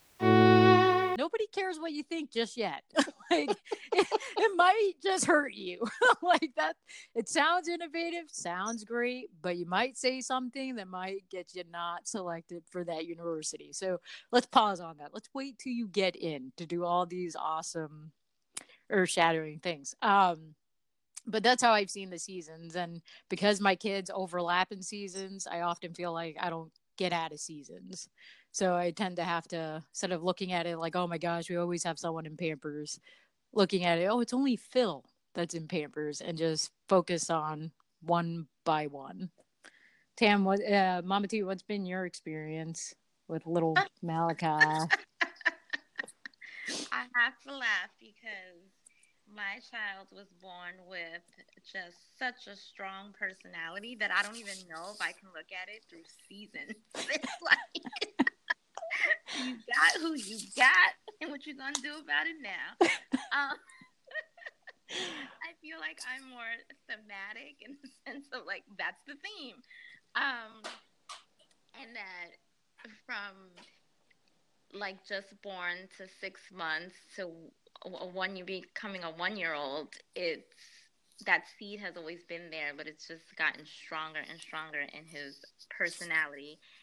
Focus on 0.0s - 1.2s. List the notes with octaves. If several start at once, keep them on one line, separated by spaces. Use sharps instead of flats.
A2 F#4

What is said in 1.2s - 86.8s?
Nobody cares what you think just yet. like it, it, might just hurt you. like that it sounds innovative, sounds great, but you might say something that might get you not selected for that university. So let's pause on that. Let's wait till you get in to do all these awesome earth shattering things. Um but that's how I've seen the seasons. And because my kids overlap in seasons, I often feel like I don't get out of seasons. So I tend to have to instead of looking at it like, oh my gosh, we always have someone in Pampers, looking at it, oh, it's only Phil that's in Pampers, and just focus on one by one. Tam, what, uh, Mama T, what's been your experience with little Malachi? I have to laugh because my child was born with just such a strong personality that I don't even know if I can look at it through seasons. It's like you got who you got and what you're gonna do about it now. Um, I feel like I'm more thematic in the sense of like that's the theme, um, and that from like just born to six months to when you becoming a one year old, it's that seed has always been there, but it's just gotten stronger and stronger in his personality